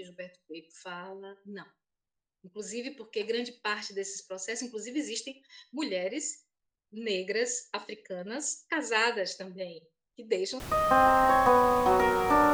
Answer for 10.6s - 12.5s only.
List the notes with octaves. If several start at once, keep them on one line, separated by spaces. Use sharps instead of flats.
D#5
C4
A#5
C#5
B3
F#3
A#4
D4